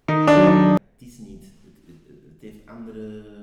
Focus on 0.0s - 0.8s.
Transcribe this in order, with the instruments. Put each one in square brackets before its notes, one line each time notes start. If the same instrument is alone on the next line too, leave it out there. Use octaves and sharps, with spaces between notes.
[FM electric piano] D#3 [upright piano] D#4
[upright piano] D4
[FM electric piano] F#3
[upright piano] D4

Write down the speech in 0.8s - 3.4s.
het is niet. Het, het, heeft andere